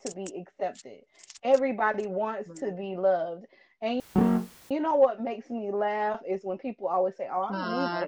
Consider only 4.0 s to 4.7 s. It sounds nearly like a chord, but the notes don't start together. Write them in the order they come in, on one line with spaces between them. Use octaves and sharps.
F#3 A3 A#3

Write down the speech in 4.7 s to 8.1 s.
you know what makes me laugh is when people always say, "Oh, I need Uh,